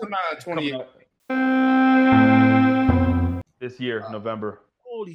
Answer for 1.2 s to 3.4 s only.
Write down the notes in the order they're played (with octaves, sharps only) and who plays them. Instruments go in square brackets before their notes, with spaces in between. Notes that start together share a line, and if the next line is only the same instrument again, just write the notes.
[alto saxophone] C4
[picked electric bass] A2
F2 B3